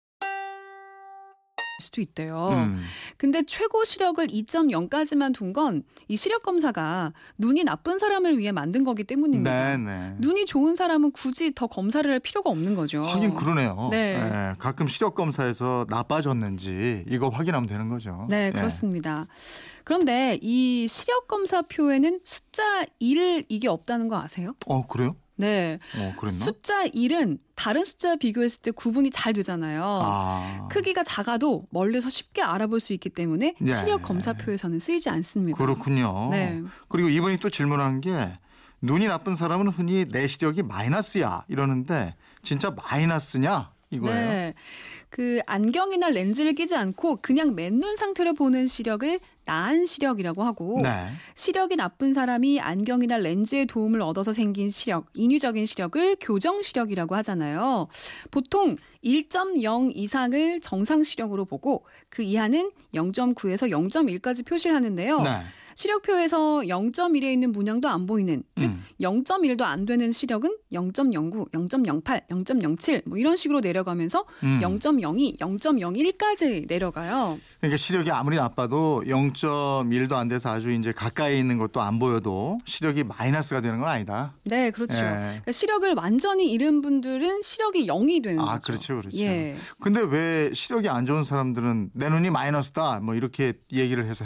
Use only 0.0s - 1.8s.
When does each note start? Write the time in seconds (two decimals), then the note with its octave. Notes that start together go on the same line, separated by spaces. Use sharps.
0.22 G4
1.58 A#5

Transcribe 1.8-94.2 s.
수도 있대요. 음. 근데 최고 시력을 2.0까지만 둔건이 시력 검사가 눈이 나쁜 사람을 위해 만든 거기 때문입니다. 네, 네. 눈이 좋은 사람은 굳이 더 검사를 할 필요가 없는 거죠. 하긴 그러네요. 네. 예, 가끔 시력 검사에서 나빠졌는지 이거 확인하면 되는 거죠. 네, 예. 그렇습니다. 그런데 이 시력 검사표에는 숫자 1 이게 없다는 거 아세요? 어, 그래요? 네. 어, 그랬나? 숫자 1은 다른 숫자 비교했을 때 구분이 잘 되잖아요. 아. 크기가 작아도 멀리서 쉽게 알아볼 수 있기 때문에 네. 시력 검사표에서는 쓰이지 않습니다. 그렇군요. 네. 그리고 이분이 또 질문한 게 눈이 나쁜 사람은 흔히 내 시력이 마이너스야 이러는데 진짜 마이너스냐 이거예요. 네. 그 안경이나 렌즈를 끼지 않고 그냥 맨눈 상태로 보는 시력을 나은 시력이라고 하고 네. 시력이 나쁜 사람이 안경이나 렌즈의 도움을 얻어서 생긴 시력, 인위적인 시력을 교정 시력이라고 하잖아요. 보통 1.0 이상을 정상 시력으로 보고 그 이하는 0.9에서 0.1까지 표시를 하는데요. 네. 시력표에서 0.1에 있는 문양도 안 보이는 즉 음. 0.1도 안 되는 시력은 0.09, 0.08, 0.07뭐 이런 식으로 내려가면서 음. 0.02, 0.01까지 내려가요. 그러니까 시력이 아무리 나빠도 0.1도 안 돼서 아주 이제 가까이 있는 것도 안 보여도 시력이 마이너스가 되는 건 아니다. 네, 그렇죠. 예. 그러니까 시력을 완전히 잃은 분들은 시력이 0이 되는 아, 거죠. 그렇죠, 그렇죠. 예. 근데 왜 시력이 안 좋은 사람들은 내 눈이 마이너스다 뭐 이렇게 얘기를 해서